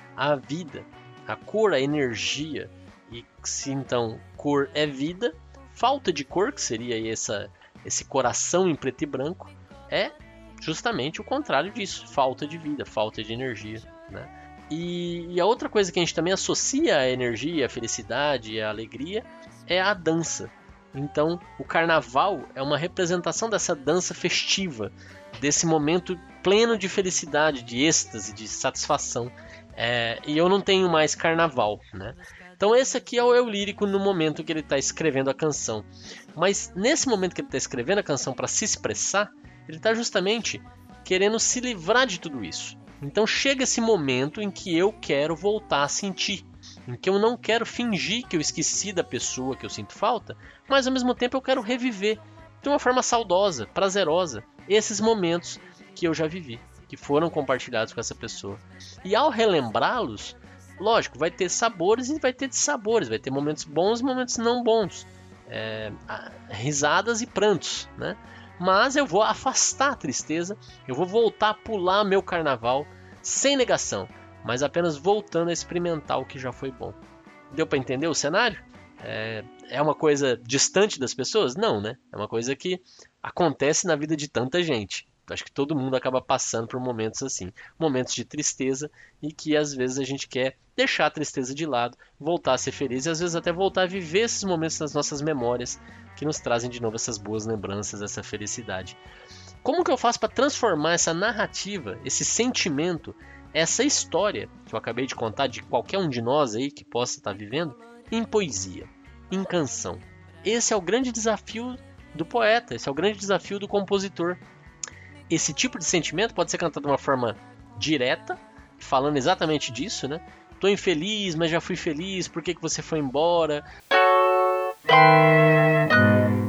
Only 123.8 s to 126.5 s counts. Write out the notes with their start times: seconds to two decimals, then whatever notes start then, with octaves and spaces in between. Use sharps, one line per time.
123.91 F#4 A4 C#5
124.89 D#3 B4 E5 G5 C6
125.90 G#2 B2 D#5 F#6